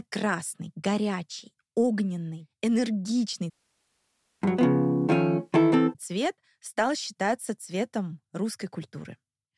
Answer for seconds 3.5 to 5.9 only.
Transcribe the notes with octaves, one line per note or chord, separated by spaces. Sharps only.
G2 F#3
C#3 F3 B3
D#3 F3 A3 C#4
D#3 E3 E4 A4
E3 C4 A4